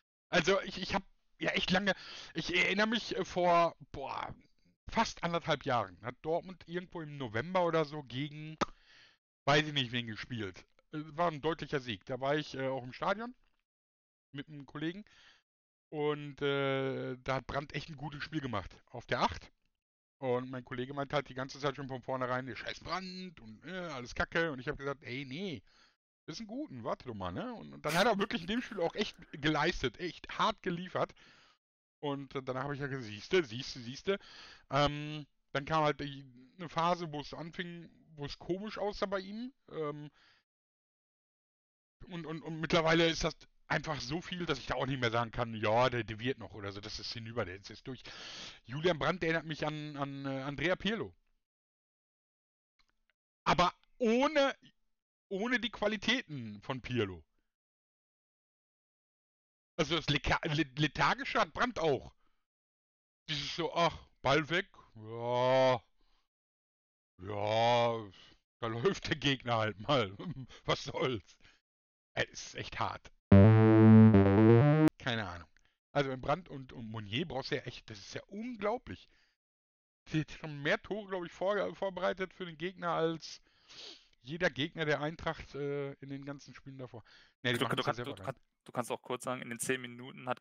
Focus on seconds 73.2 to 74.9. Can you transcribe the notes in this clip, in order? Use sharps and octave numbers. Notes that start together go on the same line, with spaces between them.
G2
A2
G2
G2
A2
A#2
D3
D#3